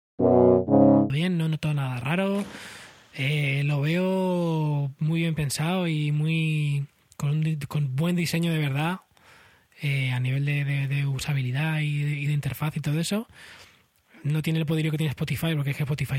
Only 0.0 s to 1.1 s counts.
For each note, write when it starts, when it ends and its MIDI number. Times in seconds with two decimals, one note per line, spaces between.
0.19 0.58 42
0.19 0.58 47
0.68 1.03 44
0.68 1.03 49